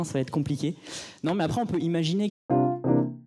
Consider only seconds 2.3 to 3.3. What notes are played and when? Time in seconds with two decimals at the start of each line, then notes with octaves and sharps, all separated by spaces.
2.50 C3 G3 D4 F4
2.84 C3 E3 A#3 D4